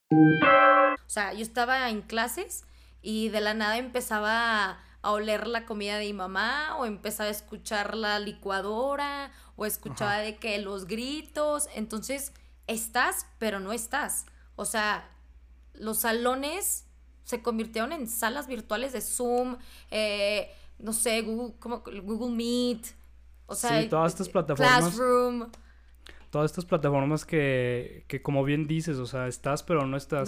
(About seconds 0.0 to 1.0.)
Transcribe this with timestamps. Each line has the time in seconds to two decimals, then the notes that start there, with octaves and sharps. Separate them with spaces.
0.11 D#3 G5
0.42 D4 C5 C#5 E5